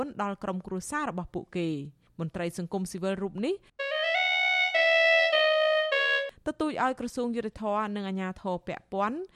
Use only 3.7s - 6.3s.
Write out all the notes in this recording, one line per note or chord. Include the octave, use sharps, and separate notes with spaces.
C#5
D#5
E5
F#5
E5
D#5
C#5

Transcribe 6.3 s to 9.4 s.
ទទូចឲ្យក្រសួងយុទ្ធភ័ពនិងអាជ្ញាធរពាក់ព័ន្ធ